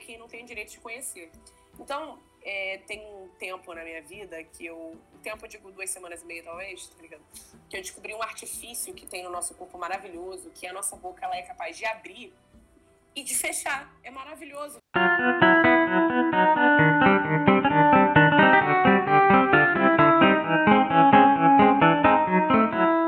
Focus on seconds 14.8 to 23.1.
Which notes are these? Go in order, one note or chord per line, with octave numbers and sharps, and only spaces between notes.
F#3 F4
B3
F#3 E4
B3 E4
F#3
B3
F#3 D#4
B3 D4
D#3
G3 C4
D#3
G3 C4
C#4
D#3 D4
G3 C4
D#3 D4
D4
G3 C4 D#4
G4
D3 F#4
G3 C4
D3 G4
G3 C4
D3 F4
G3 C4 E4
D3 E4
G3 C4 D#4
E3
G#3 C4
E3 C#4
G#3 C4 C#4
E3
G#3 C4
E3 D4
G#3 C4 D#4
F#3
A3 C4
F#3 E4